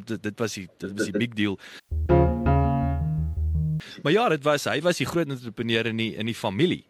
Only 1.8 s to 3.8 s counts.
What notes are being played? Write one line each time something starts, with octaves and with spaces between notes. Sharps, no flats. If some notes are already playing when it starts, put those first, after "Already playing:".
D#2
D#2 C#3 F3
A#3
D#2 C#3
A#3
D#2
D#3
D#2
D#2
D#3